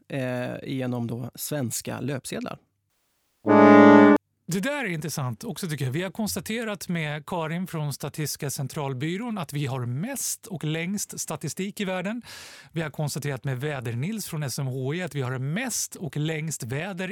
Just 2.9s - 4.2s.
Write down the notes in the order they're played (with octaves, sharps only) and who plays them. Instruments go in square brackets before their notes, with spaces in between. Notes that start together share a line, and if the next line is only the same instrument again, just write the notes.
[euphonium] A2 [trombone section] G#3 D4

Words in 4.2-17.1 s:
Det där är intressant också tycker jag. Vi har konstaterat med Karin från Statistiska centralbyrån att vi har mest och längst statistik i världen. Vi har konstaterat med Väder-Nils från SMHI att vi har mest och längst väder